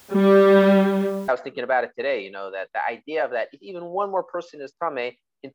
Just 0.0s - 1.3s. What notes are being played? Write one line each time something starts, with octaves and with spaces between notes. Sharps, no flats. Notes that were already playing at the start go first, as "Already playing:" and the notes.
G3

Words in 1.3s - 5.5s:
I was thinking about it today. You know that the idea of that if even one more person is tame, in